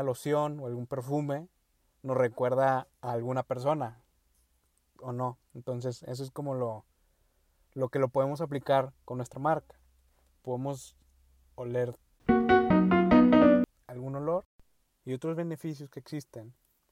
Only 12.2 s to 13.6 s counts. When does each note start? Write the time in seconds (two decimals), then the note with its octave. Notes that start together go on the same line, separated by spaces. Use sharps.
12.29 A#3 F#4
12.49 F#4
12.70 F#3 D#4
12.91 F4
13.11 B3 D#4
13.32 D#4
13.42 D4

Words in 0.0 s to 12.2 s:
loción o algún perfume nos recuerda a alguna persona. o no. Entonces, eso es como lo, lo que lo podemos aplicar con nuestra marca. Podemos oler